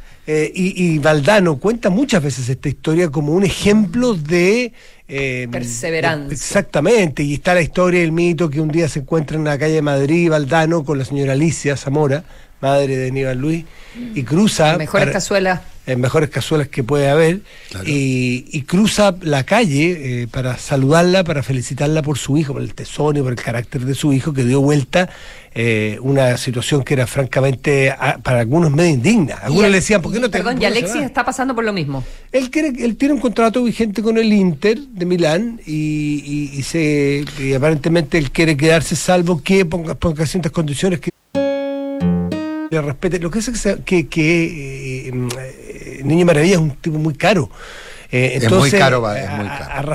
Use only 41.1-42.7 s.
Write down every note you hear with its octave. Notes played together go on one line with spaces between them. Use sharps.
C#4
F2
D#4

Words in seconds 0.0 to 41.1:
eh, y, y Valdano cuenta muchas veces esta historia como un ejemplo de... eh, Perseverancia. exactamente, y está la historia, el mito que un día se encuentra en la calle de Madrid, Valdano, con la señora Alicia Zamora, madre de Aníbal Luis, y cruza... Mejores para- cazuelas. En mejores cazuelas que puede haber, Claro. y, y cruza la calle eh, para saludarla, para felicitarla por su hijo, por el tesón y por el carácter de su hijo, que dio vuelta eh, una situación que era francamente a- para algunos medio indigna. Algunos Y- le decían, ¿por qué no te Perdón, y Alexis va?". está pasando por lo mismo. Él, quiere, él tiene un contrato vigente con el Inter de Milán y, y- y se, y aparentemente él quiere quedarse salvo que ponga, ponga ciertas condiciones que